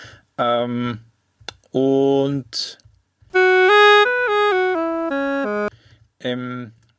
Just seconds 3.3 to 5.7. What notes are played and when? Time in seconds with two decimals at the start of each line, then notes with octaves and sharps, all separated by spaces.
3.35 F#4
3.69 G#4
4.05 B4
4.28 G#4
4.52 F#4
4.75 E4
5.11 C#4
5.45 G#3